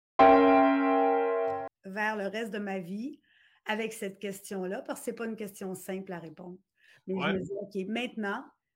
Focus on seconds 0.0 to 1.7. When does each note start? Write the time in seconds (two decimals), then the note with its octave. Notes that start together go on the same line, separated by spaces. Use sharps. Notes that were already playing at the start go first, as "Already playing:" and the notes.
0.19 C#4 A#4 E5 G5 C6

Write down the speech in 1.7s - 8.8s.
vers le reste de ma vie avec cette question-là, parce que ce n'est pas une question simple à répondre. Mais je me dis, OK, maintenant,